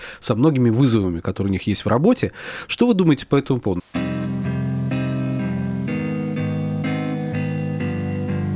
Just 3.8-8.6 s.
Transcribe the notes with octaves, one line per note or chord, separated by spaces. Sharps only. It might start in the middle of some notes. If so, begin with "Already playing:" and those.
F2 C3 G3 C4 D#4
F2 C3 G3
F2 C3 G3 C4 D#4
F2 C3 G3
G#2 D#3 B3
G#2 D#3 B3
G#2 D#3 B3 C4 D#4
G#2 D#3 B3
G2 D3 F3 B3
G2 D3 F3